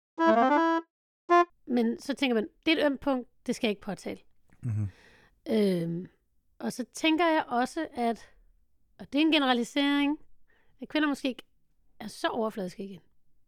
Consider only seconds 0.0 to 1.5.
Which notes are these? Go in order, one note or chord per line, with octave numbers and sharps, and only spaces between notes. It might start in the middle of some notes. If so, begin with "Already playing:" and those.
E4
A3
A#3
C4
D4
E4
F4